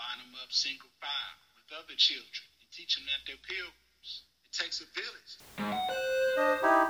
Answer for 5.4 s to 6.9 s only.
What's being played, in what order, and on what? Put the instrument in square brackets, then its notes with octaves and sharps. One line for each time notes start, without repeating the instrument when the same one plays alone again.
[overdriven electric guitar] G#2
F#5
[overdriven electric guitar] C5 [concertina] F#6
[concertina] D4 D#5
D#4 E4 G4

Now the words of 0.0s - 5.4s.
line them up single file with other children and teach them that they're pilgrims. It takes a village